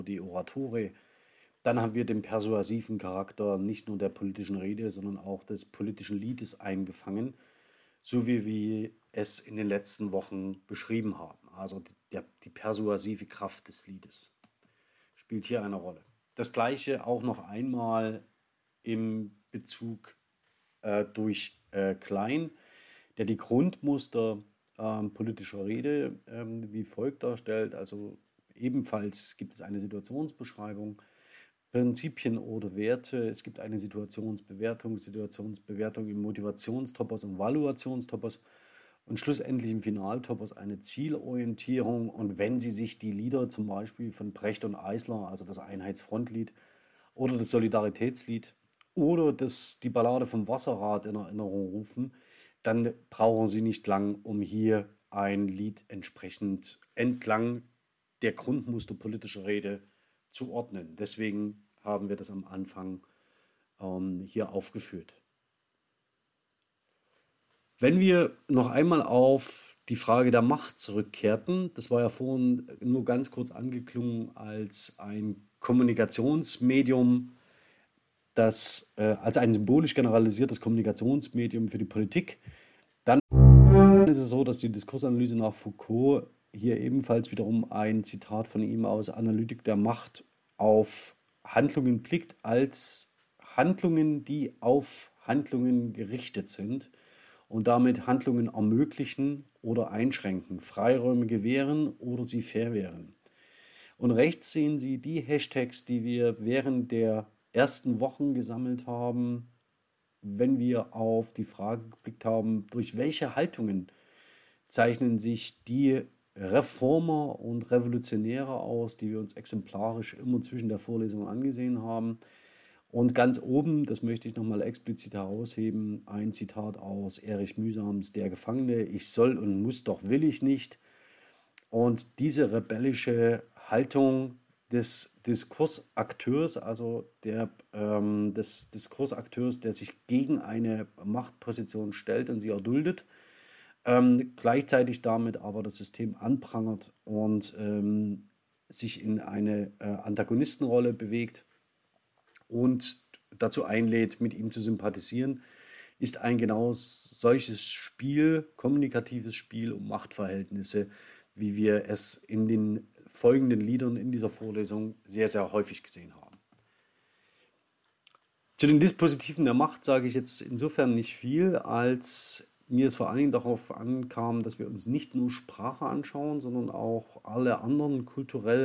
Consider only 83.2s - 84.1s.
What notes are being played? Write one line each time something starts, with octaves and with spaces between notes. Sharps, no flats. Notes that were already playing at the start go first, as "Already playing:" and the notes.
C2
G3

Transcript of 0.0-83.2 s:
de Oratore. Dann haben wir den persuasiven Charakter nicht nur der politischen Rede, sondern auch des politischen Liedes eingefangen, so wie wir es in den letzten Wochen beschrieben haben. Also der, die persuasive Kraft des Liedes spielt hier eine Rolle. Das gleiche auch noch einmal im Bezug äh, durch äh, Klein, der die Grundmuster äh, politischer Rede ähm, wie folgt darstellt. Also ebenfalls gibt es eine Situationsbeschreibung, Prinzipien oder Werte. Es gibt eine Situationsbewertung, Situationsbewertung im Motivationstopos und Valuationstopos und schlussendlich im Finaltopos eine Zielorientierung. Und wenn Sie sich die Lieder zum Beispiel von Brecht und Eisler, also das Einheitsfrontlied oder das Solidaritätslied oder das, die Ballade vom Wasserrad in Erinnerung rufen, dann brauchen Sie nicht lang, um hier ein Lied entsprechend entlang der Grundmuster politischer Rede zu ordnen. Deswegen haben wir das am Anfang ähm, hier aufgeführt. Wenn wir noch einmal auf die Frage der Macht zurückkehrten, das war ja vorhin nur ganz kurz angeklungen als ein Kommunikationsmedium, das äh, als ein symbolisch generalisiertes Kommunikationsmedium für die Politik, dann